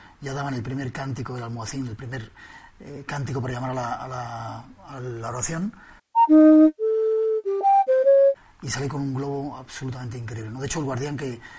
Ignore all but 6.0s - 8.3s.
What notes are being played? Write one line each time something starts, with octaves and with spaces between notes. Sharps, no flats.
A#5
D#4
A4
G4
G5
C5
C#5